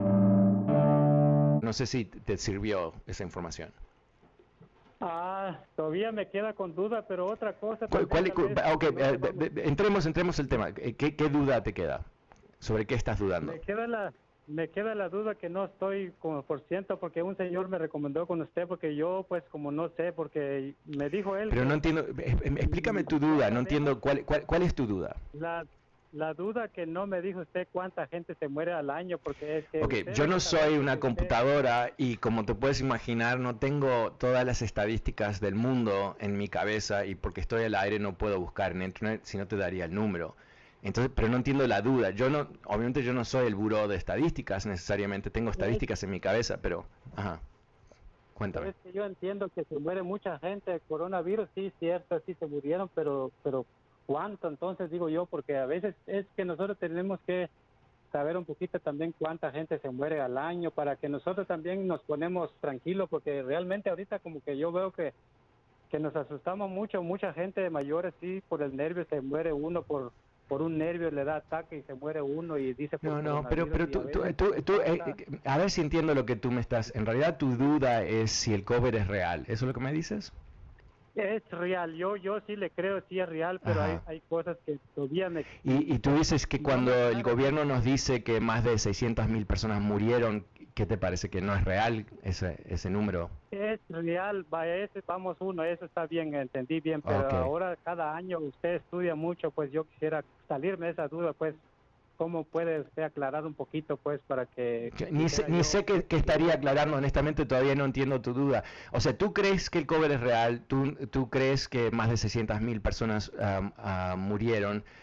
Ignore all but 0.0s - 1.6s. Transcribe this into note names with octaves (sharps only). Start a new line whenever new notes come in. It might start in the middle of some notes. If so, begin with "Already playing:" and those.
Already playing: A2 G3 D4
D3 A3 D4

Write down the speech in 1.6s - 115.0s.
No sé si te sirvió esa información. Ah, todavía me queda con duda, pero otra cosa... ¿Cuál- cuál- tal vez, ok, no eh, vamos- de- de- entremos, entremos el tema. Eh, ¿Qué, qué duda te queda? ¿Sobre qué estás dudando? Me queda la me queda la duda que no estoy como por ciento porque un señor me recomendó con usted porque yo pues como no sé porque me dijo él Pero no entiendo, eh, eh, explícame tu duda, no entiendo cuál, cuál, cuál es tu duda. la la duda que no me dijo usted cuánta gente se muere al año porque es que Ok, yo no soy una usted- computadora y como te puedes imaginar no tengo todas las estadísticas del mundo en mi cabeza y porque estoy al aire no puedo buscar en internet si no te daría el número. Entonces, pero no entiendo la duda. Yo no, obviamente yo no soy el buró de estadísticas necesariamente, tengo estadísticas en mi cabeza, pero, ajá, cuéntame. Es que yo entiendo que se muere mucha gente de coronavirus, sí, cierto, sí se murieron, pero, pero ¿cuánto? Entonces digo yo, porque a veces es que nosotros tenemos que saber un poquito también cuánta gente se muere al año para que nosotros también nos ponemos tranquilos, porque realmente ahorita como que yo veo que, que nos asustamos mucho, mucha gente de mayores, sí, por el nervio se muere uno por por un nervio le da ataque y se muere uno y dice... No, no, pero, pero tú, tú, tú, eh, a ver si entiendo lo que tú me estás... En realidad tu duda es si el cover es real. ¿Eso es lo que me dices? Es real, yo yo sí le creo, sí es real, pero hay, hay, cosas que todavía me... Y, y tú dices que cuando el gobierno nos dice que más de 600 mil personas murieron, ¿qué te parece que no es real ese, ese número? Es real, ese, vamos uno, eso está bien, entendí bien, pero ahora cada año usted estudia mucho, pues yo quisiera salirme de esa duda, pues ¿Cómo puede usted aclarar un poquito, pues, para que... Ni sé, ni sé qué, estaría aclarando, honestamente todavía no entiendo tu duda. O sea, ¿tú crees que el cover es real? ¿Tú, tú crees que más de 600 mil personas uh, murieron?